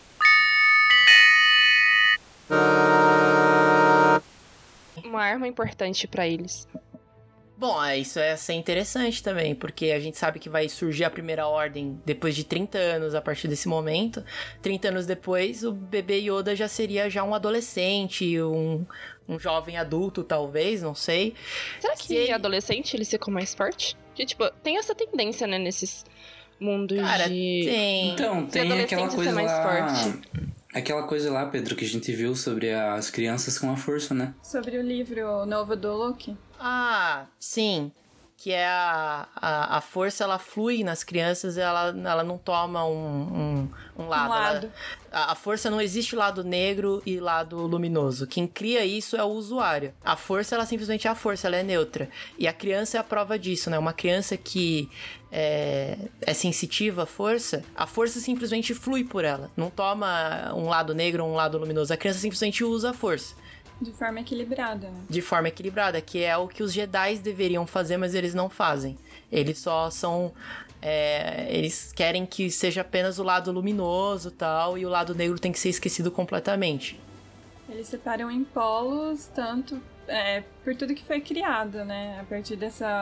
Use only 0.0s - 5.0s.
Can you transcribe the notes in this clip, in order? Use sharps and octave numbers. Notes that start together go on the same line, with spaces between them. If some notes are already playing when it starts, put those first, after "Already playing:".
D#6 A6 A#6 C#7
B6 F#7
A6 A#6 D#7 F#7
D3 F#3 D#4 A#4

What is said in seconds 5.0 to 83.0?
arma, uma arma importante pra eles. Bom, é, isso é ser interessante também, porque a gente sabe que vai surgir a primeira ordem depois de 30 anos a partir desse momento. 30 anos depois, o bebê Yoda já seria já um adolescente, um, um jovem adulto, talvez, não sei. Será que Se ele- adolescente ele ficou mais forte? Porque, tipo, tem essa tendência, né, nesses mundos Cara, de. tem. Então, Se tem aquela coisa mais lá. forte. Aquela coisa lá, Pedro, que a gente viu sobre as crianças com a força, né? Sobre o livro novo do Luke. Ah, sim. Que é a, a, a força, ela flui nas crianças, ela, ela não toma um, um, um lado. Um Ela- lado. a, a força não existe lado negro e lado luminoso. Quem cria isso é o usuário. A força, ela simplesmente é a força, ela é neutra. E a criança é a prova disso, né? Uma criança que é, é sensitiva à força, a força simplesmente flui por ela. Não toma um lado negro ou um lado luminoso. A criança simplesmente usa a força De forma equilibrada, né? de forma equilibrada, que é o que os Jedi deveriam fazer, mas eles não fazem. Eles só são. é, eles querem que seja apenas o lado luminoso tal, e o lado negro tem que ser esquecido completamente. Eles separam em polos, tanto é, por tudo que foi criado, né? A partir desse